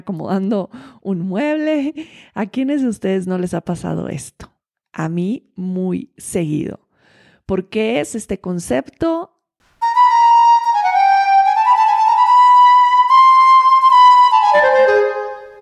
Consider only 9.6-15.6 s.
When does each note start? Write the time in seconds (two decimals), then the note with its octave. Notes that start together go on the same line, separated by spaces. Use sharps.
9.82 A#5
9.95 B5
10.09 A#5
10.64 A#5
10.74 G#5
10.84 F#5
10.94 G5
11.46 G#5
11.55 A5
11.65 B5
11.77 A5
11.87 G#5
11.97 A5
12.07 A#5
12.17 B5
12.27 B5
13.09 C6
13.82 C6
13.91 B5
14.32 A5
14.42 G#5
14.53 D5
14.63 C5
14.73 C5
14.87 G#4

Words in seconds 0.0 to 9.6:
acomodando un mueble. ¿A quiénes de ustedes no les ha pasado esto? A mí muy seguido. Porque es este concepto